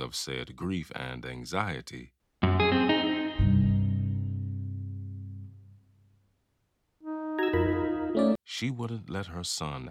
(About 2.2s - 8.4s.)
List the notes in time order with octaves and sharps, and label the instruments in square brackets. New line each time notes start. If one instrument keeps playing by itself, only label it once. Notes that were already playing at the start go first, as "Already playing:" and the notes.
[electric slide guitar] F#2
G#4
C4
D#4
[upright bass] G2 C3
[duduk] D#4
[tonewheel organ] F#4 G#6 [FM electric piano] A#5 E6
[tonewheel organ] F2 F4 A#4 [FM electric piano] B5
[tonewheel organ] F4
[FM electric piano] A3 C#4 D5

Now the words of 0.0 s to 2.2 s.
of said grief and anxiety,